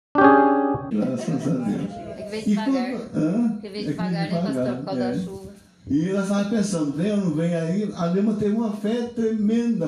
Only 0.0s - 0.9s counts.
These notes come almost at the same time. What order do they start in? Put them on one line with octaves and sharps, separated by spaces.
D4 G4 C#4 G#4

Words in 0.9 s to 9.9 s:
Graças a Deus. É que veio E devagar. quando- hã? Veio É devagar, né, pastor? Por causa é. da chuva. E ela estava pensando, vem ou não vem aí? A Lema teve uma fé tremenda.